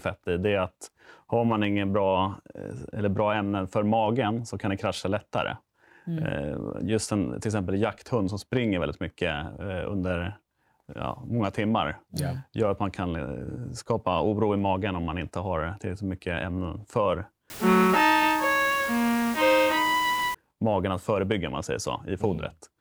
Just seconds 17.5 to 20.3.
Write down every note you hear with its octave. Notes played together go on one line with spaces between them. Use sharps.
F#3 A3
D#4 A5
C#5
A#3
D#4 C5
B5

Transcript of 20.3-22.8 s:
magen att förebygga, man säger så, i fodret.